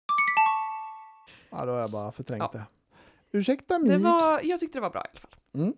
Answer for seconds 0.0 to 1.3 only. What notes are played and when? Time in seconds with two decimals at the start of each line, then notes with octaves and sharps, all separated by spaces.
0.09 D6
0.18 C#7
0.28 B6
0.37 A5
0.46 C#6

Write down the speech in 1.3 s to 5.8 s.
Ja, då har jag bara förträngt Ja. det. Ursäkta mig. det var, jag tyckte det var bra i alla fall. Mm.